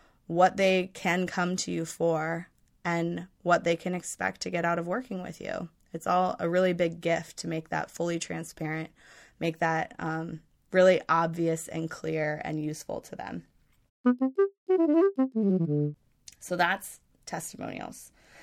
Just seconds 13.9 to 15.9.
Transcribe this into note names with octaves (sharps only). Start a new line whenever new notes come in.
B3
C4
G4
F#4
E4
D4
E4
G4
C4
A3
G3
F#3
E3
D3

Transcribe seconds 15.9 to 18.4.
So that's testimonials.